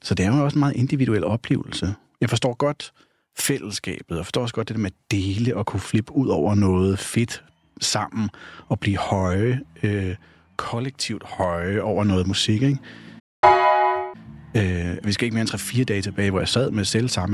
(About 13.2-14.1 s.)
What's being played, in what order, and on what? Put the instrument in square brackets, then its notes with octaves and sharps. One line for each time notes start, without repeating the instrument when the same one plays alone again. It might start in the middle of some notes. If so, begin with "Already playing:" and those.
[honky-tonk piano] F#4 D#5 F5 G#5 B5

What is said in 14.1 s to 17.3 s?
Øh, vi skal ikke mere end 3-4 dage tilbage, hvor jeg sad med selv sammen